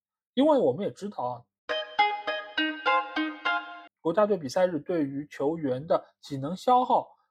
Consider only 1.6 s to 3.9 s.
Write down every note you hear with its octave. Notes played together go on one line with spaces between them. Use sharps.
D#5 G#5
G#4
D#5 G#5
D#4
C5 F5 G#5
D#4
C5 F5 G#5